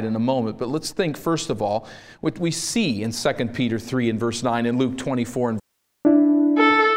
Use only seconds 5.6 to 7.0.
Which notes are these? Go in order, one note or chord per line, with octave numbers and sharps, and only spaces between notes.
D4 E4
A4